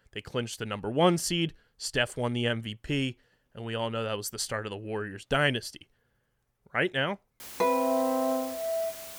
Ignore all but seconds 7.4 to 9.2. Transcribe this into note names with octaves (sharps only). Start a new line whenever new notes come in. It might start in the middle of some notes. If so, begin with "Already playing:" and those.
C4 B4 E5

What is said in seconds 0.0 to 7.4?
They clinched the number one seed. Steph won the MVP, and we all know that was the start of the Warriors dynasty. Right now,